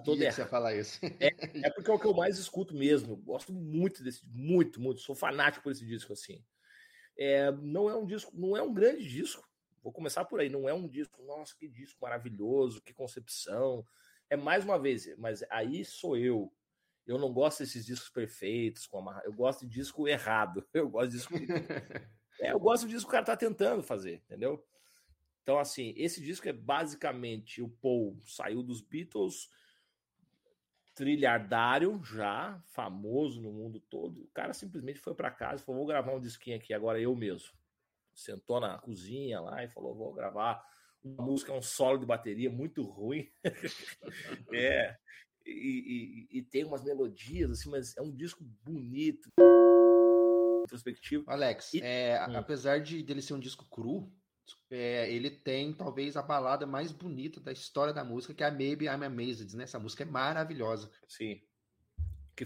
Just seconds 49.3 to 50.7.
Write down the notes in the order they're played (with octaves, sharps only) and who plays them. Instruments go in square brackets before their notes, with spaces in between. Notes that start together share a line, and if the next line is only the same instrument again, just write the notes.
[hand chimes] F4 C#5